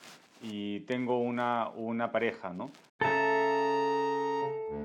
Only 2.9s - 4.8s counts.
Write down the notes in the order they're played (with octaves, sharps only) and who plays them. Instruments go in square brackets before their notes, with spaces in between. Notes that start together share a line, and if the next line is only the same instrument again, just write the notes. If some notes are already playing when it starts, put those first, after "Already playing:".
[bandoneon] C#3 A#5 [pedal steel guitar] A4 E5
[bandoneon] D2